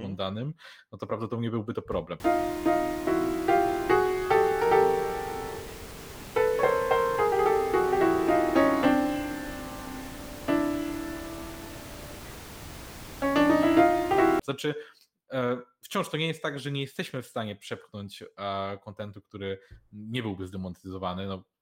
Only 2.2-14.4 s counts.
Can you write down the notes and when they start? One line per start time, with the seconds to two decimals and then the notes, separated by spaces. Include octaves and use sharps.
2.24 D#4 F4
2.66 D#4 F4
3.07 E4 F#4
3.48 F4 G4
3.90 F#4 G#4
4.30 G4 A4
4.61 A#4
4.71 G4 A4
6.36 A4 B4
6.59 C#5
6.63 A#4 C5
6.91 A#4 C5
7.19 G#4 A#4
7.32 G4
7.39 G#4
7.45 G4 A4
7.74 F#4 G#4
7.92 G4
8.01 E4 F#4
8.28 D#4 F4
8.55 C#4 D#4
8.83 C4 D4
10.48 D4 E4
13.22 C#4
13.36 D4
13.49 D#4
13.63 E4
13.77 D#4 F4
14.11 G4
14.18 E4 F#4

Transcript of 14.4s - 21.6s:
Znaczy, e, wciąż to nie jest tak, że nie jesteśmy w stanie przepchnąć kontentu, który nie byłby zdemonetyzowany. No,